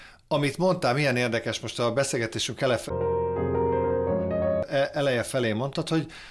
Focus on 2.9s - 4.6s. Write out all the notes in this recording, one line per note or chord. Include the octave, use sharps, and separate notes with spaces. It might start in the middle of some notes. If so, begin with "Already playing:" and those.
Already playing: F2 C3 F#3 A#4 C5
A#4
F2 C3 F#3 G#4
A#4
C5
A#4
C5
F#2 F3 G#3 C#5
D#5
C#5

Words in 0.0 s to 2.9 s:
amit mondtál, milyen érdekes, most a beszélgetésünk